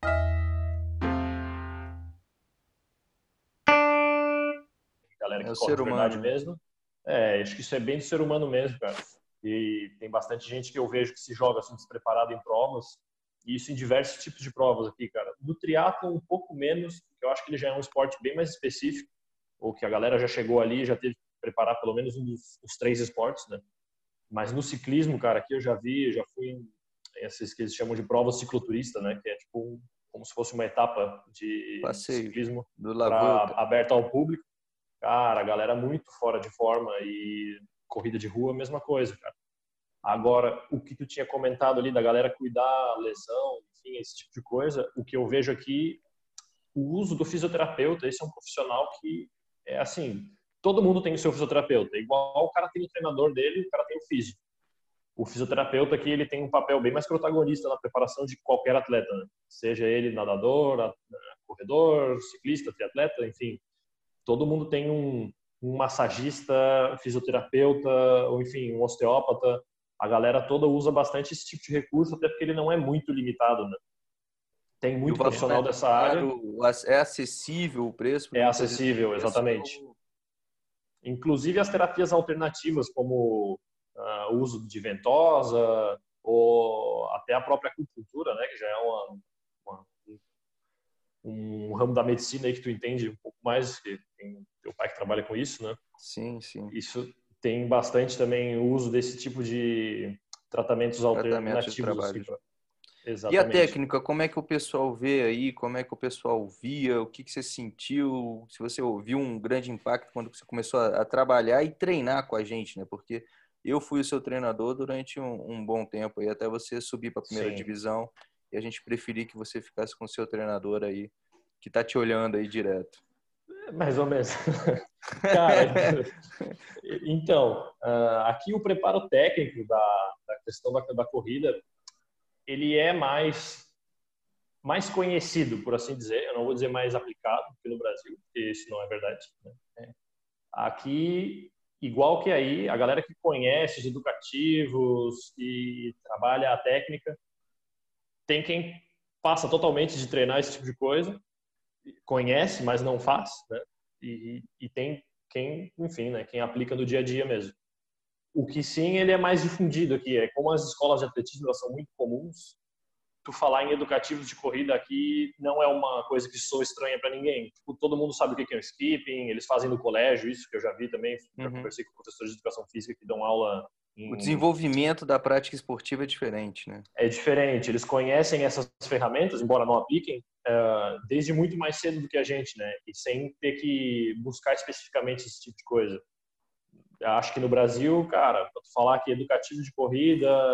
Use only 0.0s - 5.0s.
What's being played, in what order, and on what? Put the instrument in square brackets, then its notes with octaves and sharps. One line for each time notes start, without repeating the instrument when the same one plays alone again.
[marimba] E2 F6 [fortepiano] D#5 E5
[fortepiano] C3 F3 A3
[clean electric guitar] D4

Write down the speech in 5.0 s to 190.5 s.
galera que é corre de verdade mesmo. É, acho que isso é bem do ser humano mesmo, cara. e tem bastante gente que eu vejo que se joga assim despreparado em provas, e isso em diversos tipos de provas aqui, cara. No triatlo um pouco menos, porque eu acho que ele já é um esporte bem mais específico, ou que a galera já chegou ali já teve que preparar pelo menos um dos, os três esportes, né? Mas no ciclismo, cara, aqui eu já vi, já fui em esses que eles chamam de prova cicloturista, né? Que é tipo como se fosse uma etapa de Passeio ciclismo aberta ao público. Cara, a galera muito fora de forma e corrida de rua, mesma coisa, cara. Agora, o que tu tinha comentado ali da galera cuidar, lesão, enfim, esse tipo de coisa, o que eu vejo aqui, o uso do fisioterapeuta, esse é um profissional que é assim, todo mundo tem o seu fisioterapeuta, igual o cara tem o treinador dele, o cara tem o físico. O fisioterapeuta aqui, ele tem um papel bem mais protagonista na preparação de qualquer atleta, né? seja ele nadador, corredor, ciclista, triatleta, enfim. Todo mundo tem um, um massagista, fisioterapeuta, ou enfim, um osteópata. A galera toda usa bastante esse tipo de recurso, até porque ele não é muito limitado, né? Tem muito profissional dessa área. É acessível o preço? É acessível, exatamente. Inclusive as terapias alternativas, como uh, uso de ventosa, ou até a própria acupuntura, né, que já é uma, uma, um ramo da medicina aí que tu entende um pouco mais, que tem teu pai que trabalha com isso, né? Sim, sim. Isso tem bastante também o uso desse tipo de tratamentos alternativos. Tratamentos Exatamente. E a técnica, como é que o pessoal vê aí? Como é que o pessoal via? O que, que você sentiu? Se você ouviu um grande impacto quando você começou a, a trabalhar e treinar com a gente, né? Porque eu fui o seu treinador durante um, um bom tempo aí, até você subir para a primeira Sim. divisão e a gente preferir que você ficasse com o seu treinador aí, que tá te olhando aí direto. Mais ou menos. Cara, então, uh, aqui o preparo técnico da, da questão da, da, corrida, ele é mais mais conhecido, por assim dizer. Eu não vou dizer mais aplicado aqui no Brasil, porque isso não é verdade. Né? É. Aqui, igual que aí, a galera que conhece os educativos e trabalha a técnica, tem quem passa totalmente de treinar esse tipo de coisa conhece, mas não faz, né? E, e, tem quem, enfim, né, quem aplica no dia a dia mesmo. O que sim, ele é mais difundido aqui, é como as escolas de atletismo são muito comuns, tu falar em educativos de corrida aqui não é uma coisa que sou estranha para ninguém. Tipo, todo mundo sabe o que é o skipping, eles fazem no colégio, isso que eu já vi também, já uhum. conversei com professores de educação física que dão aula o desenvolvimento da prática esportiva é diferente, né? É diferente. Eles conhecem essas ferramentas, embora não apliquem, uh, desde muito mais cedo do que a gente, né? E sem ter que buscar especificamente esse tipo de coisa. Acho que no Brasil, cara, para tu falar que educativo de corrida,